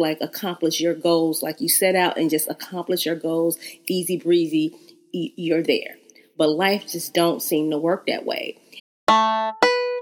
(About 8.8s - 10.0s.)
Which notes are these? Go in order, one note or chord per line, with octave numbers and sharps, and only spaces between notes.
A3
B4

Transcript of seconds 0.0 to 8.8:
like accomplish your goals, like you set out and just accomplish your goals, easy breezy. You're there, but life just don't seem to work that way